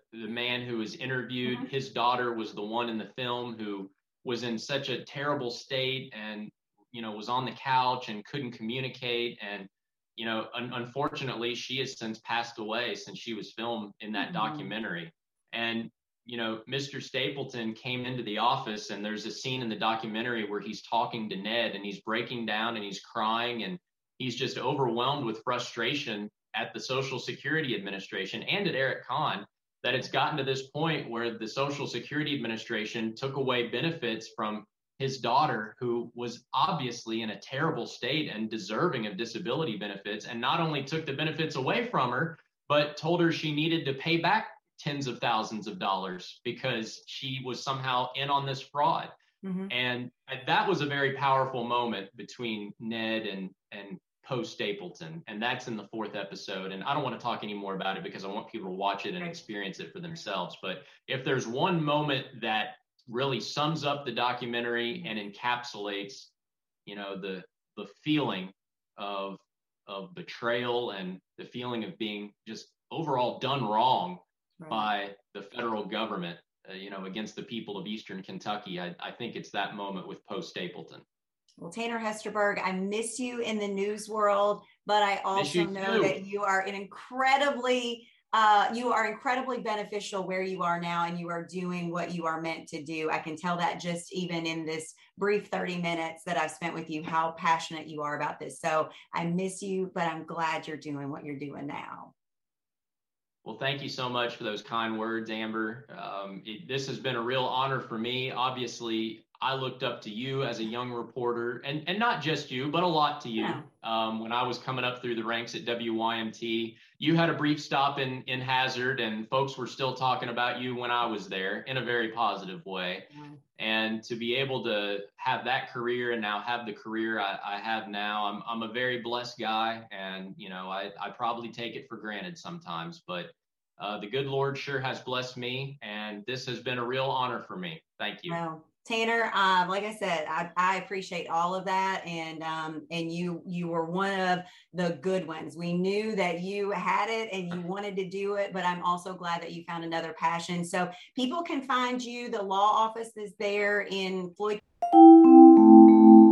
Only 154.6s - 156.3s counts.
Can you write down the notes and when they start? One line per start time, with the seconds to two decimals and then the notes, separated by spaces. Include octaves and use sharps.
154.82 F5
154.93 E4 G5
155.24 C4
155.57 A3
155.88 A3